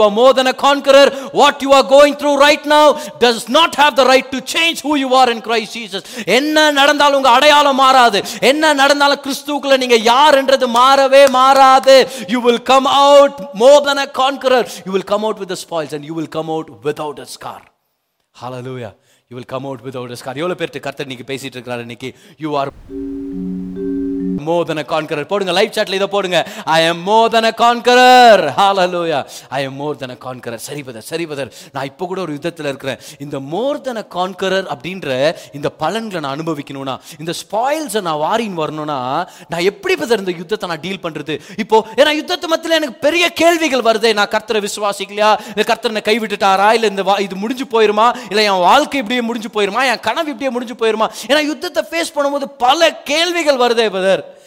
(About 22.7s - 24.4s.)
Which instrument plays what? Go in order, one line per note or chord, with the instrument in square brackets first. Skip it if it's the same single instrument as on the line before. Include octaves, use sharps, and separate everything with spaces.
[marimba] C#4 G4
F#3
C#4 G4
F#3